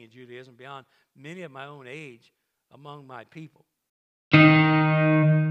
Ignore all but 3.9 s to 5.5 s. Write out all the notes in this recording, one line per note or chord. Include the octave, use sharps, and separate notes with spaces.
D#3 D#4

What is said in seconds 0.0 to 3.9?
in Judaism beyond many of my own age among my people.